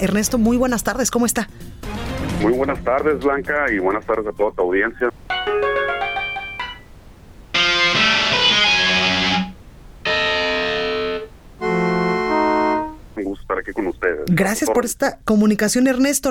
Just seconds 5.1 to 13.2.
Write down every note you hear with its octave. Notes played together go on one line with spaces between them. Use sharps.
F#5
G#4
C#5
C#5
F5
G5
G5
G5
B5
F3
G3 A3
C2 B4
G#3
F#2 G#5
A4 D#5
F3 A3 F#4 C6
D#4